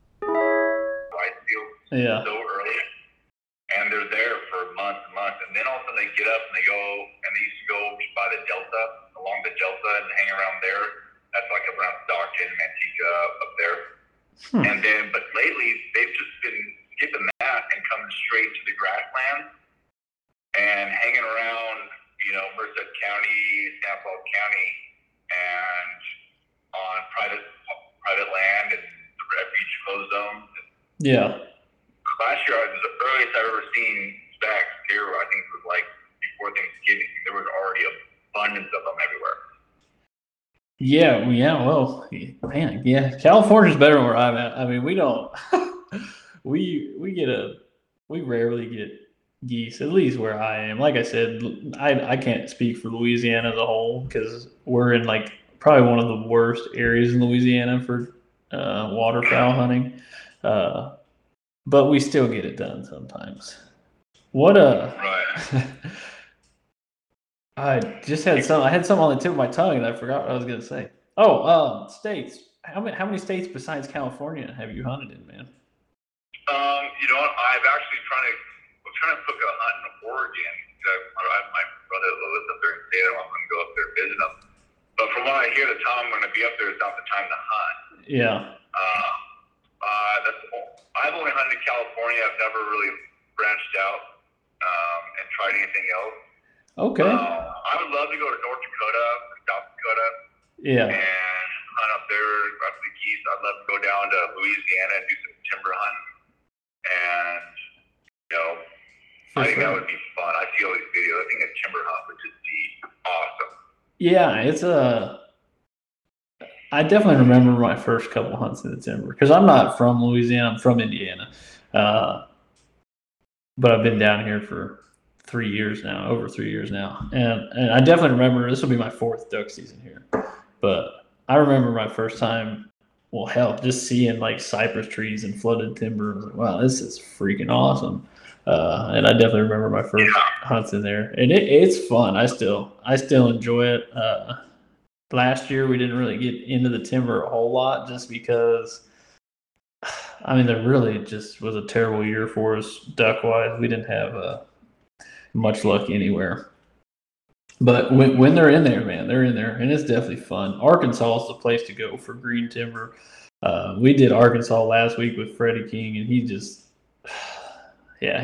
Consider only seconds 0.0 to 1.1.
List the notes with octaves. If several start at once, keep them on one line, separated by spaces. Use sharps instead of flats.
G#4
E4
E5
C#5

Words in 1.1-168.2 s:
rice field. Yeah, so early, and they're there for months and months, and then all of a sudden they get up and they go, and they used to go by the delta, along the delta, and hang around there. That's like around Stockton, Manteca, up there. Hmm. And then, but lately they've just been skipping that and coming straight to the grasslands and hanging around, you know, Merced County, San Paul County, and on private private land and the refuge closed zones. yeah. Last year, was the earliest I've ever seen stacks here. I think it was like before Thanksgiving. There was already abundance of them everywhere. Yeah, yeah, well, man, yeah, California's better where I'm at. I mean, we don't, we we get a, we rarely get geese, at least where I am. Like I said, I I can't speak for Louisiana as a whole because we're in like probably one of the worst areas in Louisiana for uh, waterfowl hunting, uh, but we still get it done sometimes. What a Right. I just had some. I had some on the tip of my tongue, and I forgot what I was going to say. Oh, um, states. How many? How many states besides California have you hunted in, man? Um, you know? I've actually trying to. I'm trying to book a hunt in Oregon. I, my brother lives up there in Salem. I'm going to go up there and visit him. But from what I hear, the time I'm going to be up there is not the time to hunt. Yeah. Uh, uh, that's I've only hunted in California. I've never really branched out um, and tried anything else. Okay. Uh, I would love to go to North Dakota, South Dakota, Yeah. and hunt up there. up the geese. I'd love to go down to Louisiana and do some timber hunting. And you know, For I think that would be fun. I see all these videos. I think a timber hunt would just be awesome. Yeah, it's a. I definitely remember my first couple hunts in the timber because I'm not from Louisiana. I'm from Indiana, uh, but I've been down here for three years now, over three years now, and and I definitely remember this will be my fourth duck season here, but I remember my first time. Well, hell, just seeing like cypress trees and flooded timber. I was like, wow, this is freaking awesome. Uh, and I definitely remember my first hunts in there, and it, it's fun. I still I still enjoy it. Uh, last year we didn't really get into the timber a whole lot just because. I mean, there really just was a terrible year for us duck wise. We didn't have uh, much luck anywhere. But when, when they're in there, man, they're in there, and it's definitely fun. Arkansas is the place to go for green timber. Uh, we did Arkansas last week with Freddie King, and he just, yeah,